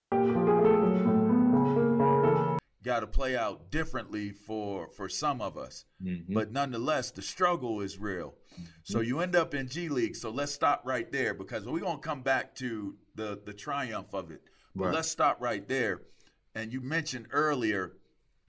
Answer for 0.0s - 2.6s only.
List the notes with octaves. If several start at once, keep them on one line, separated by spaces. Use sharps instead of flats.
A#2 G4
G4
F3
G#4
A3
A4
F#3
A2
B3
C#3
A#3
C#3
E3 A4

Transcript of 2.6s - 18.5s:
got to play out differently for for some of us. Mm-hmm. But nonetheless, the struggle is real. Mm-hmm. So you end up in G League. So let's stop right there because we're gonna come back to the the triumph of it. But Right. let's stop right there. And you mentioned earlier